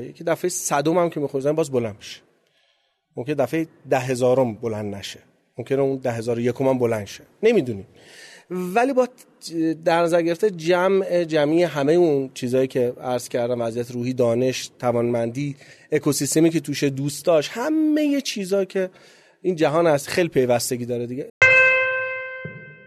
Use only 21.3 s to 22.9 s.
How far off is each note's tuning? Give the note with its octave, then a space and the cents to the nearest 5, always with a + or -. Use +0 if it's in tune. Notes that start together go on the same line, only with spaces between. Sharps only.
C5 -15